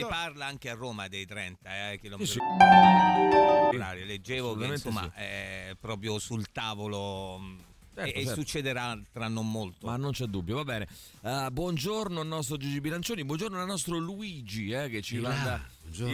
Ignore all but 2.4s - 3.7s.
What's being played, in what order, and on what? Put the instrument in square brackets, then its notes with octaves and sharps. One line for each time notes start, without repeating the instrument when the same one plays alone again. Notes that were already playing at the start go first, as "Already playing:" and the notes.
Already playing: [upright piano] A5
[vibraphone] F#3
[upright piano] G5
[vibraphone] F#3
[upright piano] A5
[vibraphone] D#4 [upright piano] A#5
[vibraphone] F#5
G4
[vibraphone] D5 [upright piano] A5
[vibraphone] D#4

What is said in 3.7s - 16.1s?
orari. Leggevo che insomma sì. è proprio sul tavolo Certo, e, certo. succederà tra non molto. Ma non c'è dubbio, va bene. Eh, buongiorno al nostro Gigi Bilancioni, buongiorno al nostro Luigi eh, che ci manda buongiorno.